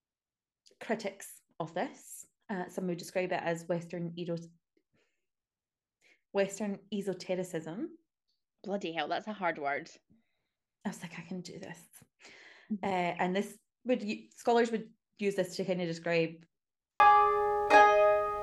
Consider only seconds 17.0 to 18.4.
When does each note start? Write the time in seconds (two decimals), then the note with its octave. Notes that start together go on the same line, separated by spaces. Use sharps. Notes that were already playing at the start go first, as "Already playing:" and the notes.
Already playing: G#4 D5 G#5
17.70 G#4 D#5 G#5